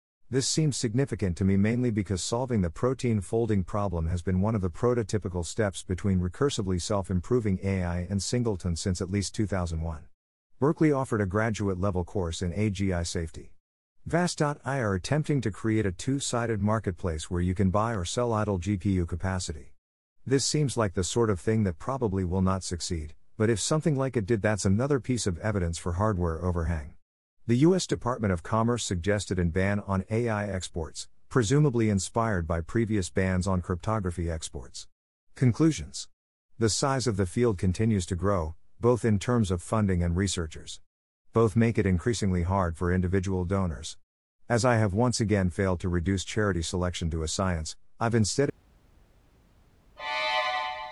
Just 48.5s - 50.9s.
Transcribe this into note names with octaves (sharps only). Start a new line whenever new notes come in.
D#5 F#5 A5 C6 D6 B6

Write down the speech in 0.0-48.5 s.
This seems significant to me mainly because solving the protein folding problem has been one of the prototypical steps between recursively self improving AI and Singleton since at least 2001. Berkeley offered a graduate level course in AGI safety. Vast.ai are attempting to create a two sided marketplace where you can buy or sell idle GPU capacity. This seems like the sort of thing that probably will not succeed, but if something like it did, that's another piece of evidence for hardware overhang. The U.S. Department of Commerce suggested an ban on AI exports, presumably inspired by previous bans on cryptography exports. Conclusions The size of the field continues to grow, both in terms of funding and researchers. Both make it increasingly hard for individual donors. As I have once again failed to reduce charity selection to a science, I've instead